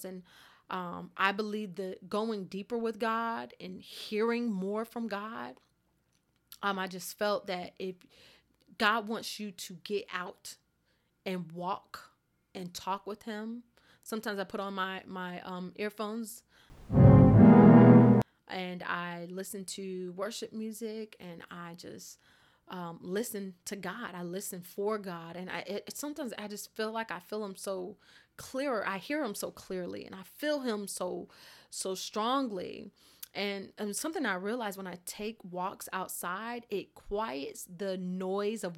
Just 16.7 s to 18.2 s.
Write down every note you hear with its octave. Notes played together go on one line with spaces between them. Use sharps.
G#1 D2 A#2 C#3 F#3 C4
B2 E3 G3 G#3 A#3 B3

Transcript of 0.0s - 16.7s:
And um, I believe that going deeper with God and hearing more from God, um, I just felt that if God wants you to get out and walk and talk with Him, sometimes I put on my my um, earphones